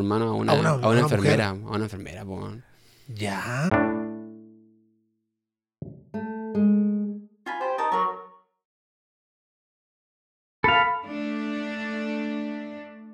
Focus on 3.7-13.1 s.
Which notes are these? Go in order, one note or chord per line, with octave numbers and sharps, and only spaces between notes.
A2 D4
A3
G#3
F4 G#5 B5
G4 C5
D#4 A#4 A5
F#3 A#4 C#6
A4 F5 B5
A3 D4